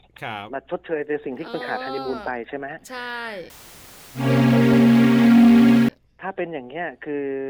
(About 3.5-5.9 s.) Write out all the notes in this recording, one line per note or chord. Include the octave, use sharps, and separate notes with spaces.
C3 A#3 C#4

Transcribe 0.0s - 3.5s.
ครับมาชดเชยในสิ่งที่คุณขาดฮันนีมูนไปใช่ไหมใช่